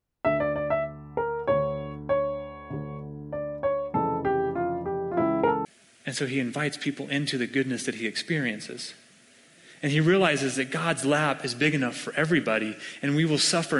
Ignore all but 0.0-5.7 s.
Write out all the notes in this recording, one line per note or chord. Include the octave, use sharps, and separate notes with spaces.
D2 D3 E5
D5
D5
E5
A#4
D2 D3 C#5
C#5
D2 D3
D5
C#5
F1 F2 C#3 E3 A4
G4
F4
G4
F4
C#2 C#3 E3 E4
A#4
A4